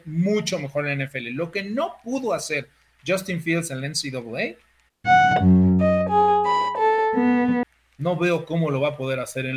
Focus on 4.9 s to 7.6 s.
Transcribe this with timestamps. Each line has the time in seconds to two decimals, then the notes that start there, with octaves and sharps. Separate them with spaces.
5.05 F#5
5.40 F#2
5.79 D#5
6.09 G#4
6.45 B5
6.77 A4
7.14 B3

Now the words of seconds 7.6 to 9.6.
no veo cómo lo va a poder hacer en